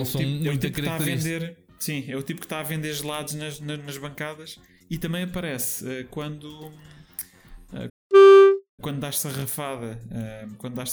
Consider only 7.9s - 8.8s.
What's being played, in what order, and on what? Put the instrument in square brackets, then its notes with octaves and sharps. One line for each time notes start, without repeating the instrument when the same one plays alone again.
[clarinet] G4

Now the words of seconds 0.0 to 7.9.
tipo, é o tipo que está a vender Sim, é o tipo que está a vender gelados nas, nas bancadas e também aparece uh, quando, uh,